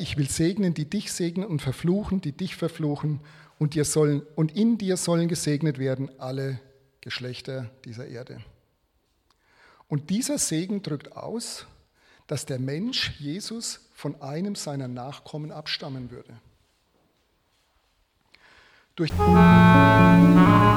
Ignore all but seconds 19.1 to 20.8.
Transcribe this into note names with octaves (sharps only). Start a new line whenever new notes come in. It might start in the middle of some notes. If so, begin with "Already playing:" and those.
Already playing: F2
G#4
F3
A3
A2
C#4
F3
D4
F#3
A2 G#3
G#3